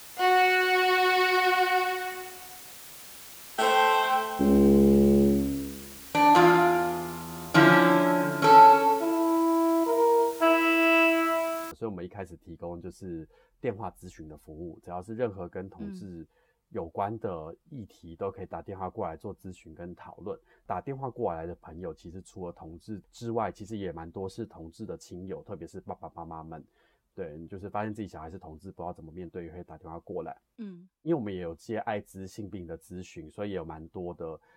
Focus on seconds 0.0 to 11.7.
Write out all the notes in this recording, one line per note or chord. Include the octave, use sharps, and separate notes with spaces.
F#4 F#5
A3 A4 C5 G5
C#2
D4
E2 F4 F5
D3 F3 C#4 E4
C#4 A4
E4
A#4
E4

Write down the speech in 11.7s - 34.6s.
所以我们一开始提供就是电话咨询的服务，只要是任何跟同志有关的议题，都可以打电话过来做咨询跟讨论。打电话过来的朋友，其实除了同志之外，其实也蛮多是同志的亲友，特别是爸爸妈妈们。对，你就是发现自己小孩是同志，不知道怎么面对，也会打电话过来。嗯，因为我们也有接艾滋性病的咨询，所以也有蛮多的